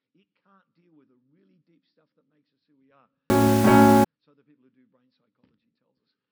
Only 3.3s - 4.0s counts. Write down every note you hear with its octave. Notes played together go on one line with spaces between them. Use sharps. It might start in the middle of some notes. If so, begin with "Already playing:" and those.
Already playing: A2 F#3 C#4
A2 F#3 C#4